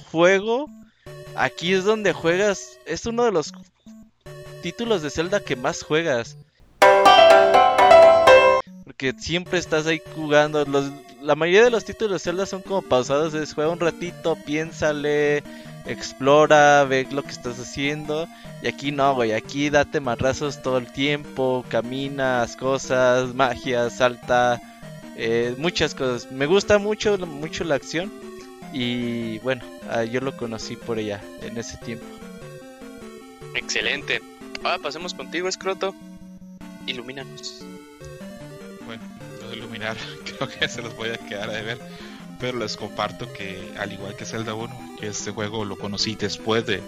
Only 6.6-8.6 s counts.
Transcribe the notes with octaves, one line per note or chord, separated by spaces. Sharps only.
G3 C5
G4 F#5
E5
G3
C4 F#5
G3 F#5
E5
C4
G3 C5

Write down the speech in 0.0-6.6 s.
juego aquí es donde juegas, es uno de los títulos de Zelda que más juegas.